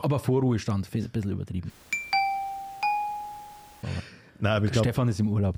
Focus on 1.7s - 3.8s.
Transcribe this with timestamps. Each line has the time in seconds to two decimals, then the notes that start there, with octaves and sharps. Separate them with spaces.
1.93 D7
2.13 G5
2.83 G#5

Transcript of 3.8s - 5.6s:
Aber Nein, aber ich glaube Stefan ist im Urlaub.